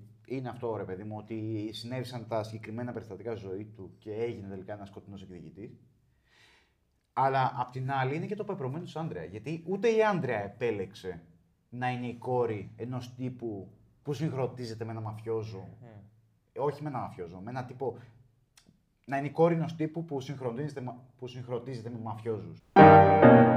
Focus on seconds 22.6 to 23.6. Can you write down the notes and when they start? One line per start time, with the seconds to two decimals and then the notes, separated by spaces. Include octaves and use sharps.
22.76 G2 D#3 G3 G5
23.22 B2 A#3 C#4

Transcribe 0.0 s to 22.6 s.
είναι αυτό ρε παιδί μου, ότι συνέβησαν τα συγκεκριμένα περιστατικά στη ζωή του και έγινε τελικά ένας σκοτεινός εκδικητής. Αλλά απ' την άλλη είναι και το πεπρωμένο της Άντρεα. Γιατί ούτε η Άντρεα επέλεξε να είναι η κόρη ενός τύπου που συγχρονίζεται με ένα μαφιόζο. Όχι με ένα μαφιόζο, με ένα τύπο. Να είναι η κόρη ενός τύπου που συγχρονίζεται, μα- που συγχρονίζεται με μαφιόζους.